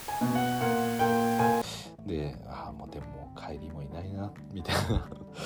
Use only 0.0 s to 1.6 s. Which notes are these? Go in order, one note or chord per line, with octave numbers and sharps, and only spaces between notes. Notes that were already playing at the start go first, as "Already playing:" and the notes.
G#5
B2
F#5
A#2 F#5
A#2 G5
A#2 G#5